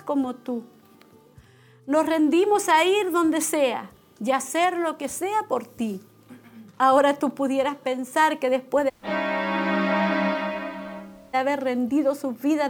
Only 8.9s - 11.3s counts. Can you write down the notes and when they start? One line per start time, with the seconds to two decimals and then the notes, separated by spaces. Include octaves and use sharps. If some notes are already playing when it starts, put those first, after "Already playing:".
9.05 G3 C#4 D#4 E4